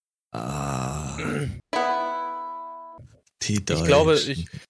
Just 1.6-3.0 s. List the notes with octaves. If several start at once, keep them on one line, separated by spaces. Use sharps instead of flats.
B3 E4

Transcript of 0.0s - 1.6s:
Ah,